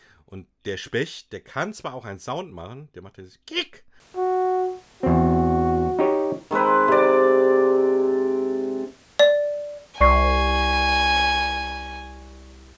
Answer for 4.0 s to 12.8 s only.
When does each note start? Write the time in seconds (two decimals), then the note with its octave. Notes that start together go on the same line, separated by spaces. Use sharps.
4.16 F#4
5.03 E2 C4 F#4
5.99 D#4 G4 C#5
6.51 D#3 G#3 C4 B4
6.88 C3 D5
9.19 D5
10.01 C2 D5 G#5 C#6 C7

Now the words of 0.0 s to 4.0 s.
Und der Specht, der kann zwar auch einen Sound machen, der macht dieses Kick,